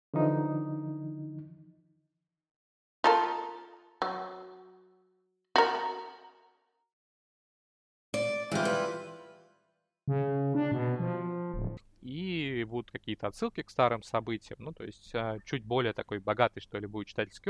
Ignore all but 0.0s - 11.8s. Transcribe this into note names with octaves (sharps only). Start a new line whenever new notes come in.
D3 E3 F3 D#4
F4 A4 A#4
F#3
F#4 A#4
D5
E3 G3 G#3 F4 G4
B4
C#3
D4
B2
F3
D1